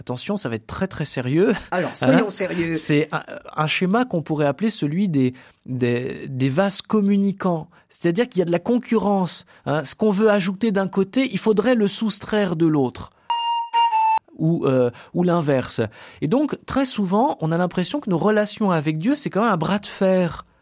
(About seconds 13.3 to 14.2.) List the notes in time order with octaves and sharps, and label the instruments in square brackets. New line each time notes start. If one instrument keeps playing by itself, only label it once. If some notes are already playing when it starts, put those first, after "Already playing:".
Already playing: [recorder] A#5
A#5
A5